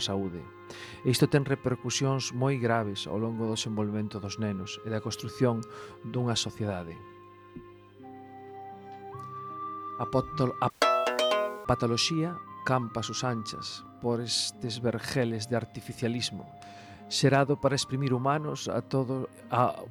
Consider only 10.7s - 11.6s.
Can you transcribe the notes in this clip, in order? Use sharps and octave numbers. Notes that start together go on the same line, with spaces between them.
B2 E5
B2
D#5
G#3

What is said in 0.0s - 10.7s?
saúde. E isto ten repercusións moi graves ao longo do desenvolvemento dos nenos e da construción dunha sociedade. A